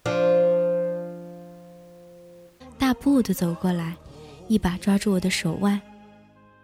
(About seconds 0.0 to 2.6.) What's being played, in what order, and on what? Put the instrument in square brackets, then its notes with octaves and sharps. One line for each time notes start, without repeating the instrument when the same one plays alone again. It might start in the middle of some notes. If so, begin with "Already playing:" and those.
[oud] F3 D4